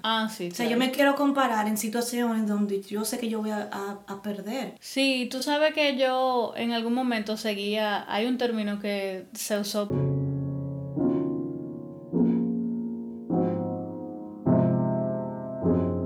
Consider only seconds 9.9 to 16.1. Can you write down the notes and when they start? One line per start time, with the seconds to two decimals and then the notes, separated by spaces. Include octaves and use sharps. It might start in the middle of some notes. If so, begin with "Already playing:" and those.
Already playing: F2 C#3 F#3 C#4
10.96 D#3 F#3 C#4 F4
12.12 F3 A#3 C#4 F4 G#4
13.30 G#2 F3 C4 F#4
14.45 C3 F3 G#3 D#4
15.61 F#2 F3 C4 D#4 G#4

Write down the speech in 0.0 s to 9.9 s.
Ah, sí. O sea, yo me quiero comparar en situaciones donde yo sé que yo voy a, a, perder. Sí, tú sabes que yo en algún momento seguía, hay un término que se usó